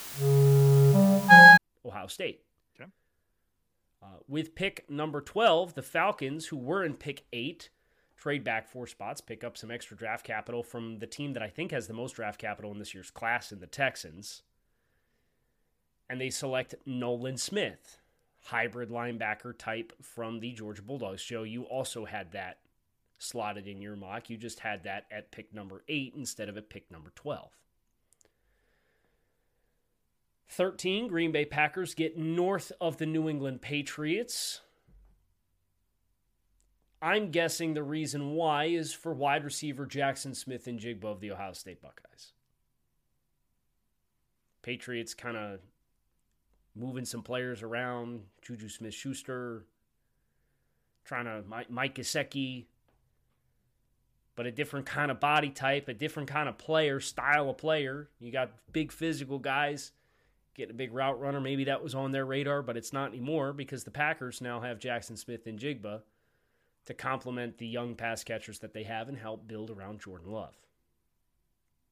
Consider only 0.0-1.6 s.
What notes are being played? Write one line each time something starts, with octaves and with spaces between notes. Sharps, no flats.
C#3
G3
F3 G#5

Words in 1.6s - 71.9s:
Ohio State. Okay. Uh, with pick number 12, the Falcons, who were in pick eight, trade back four spots, pick up some extra draft capital from the team that I think has the most draft capital in this year's class in the Texans. And they select Nolan Smith, hybrid linebacker type from the Georgia Bulldogs. Joe, you also had that slotted in your mock. You just had that at pick number eight instead of at pick number 12. 13, Green Bay Packers get north of the New England Patriots. I'm guessing the reason why is for wide receiver Jaxon Smith-Njigba of the Ohio State Buckeyes. Patriots kind of moving some players around. Juju Smith Schuster, trying to Mike, Mike Gesicki, but a different kind of body type, a different kind of player, style of player. You got big physical guys getting a big route runner. Maybe that was on their radar, but it's not anymore because the Packers now have Jaxon Smith-Njigba to complement the young pass catchers that they have and help build around Jordan Love.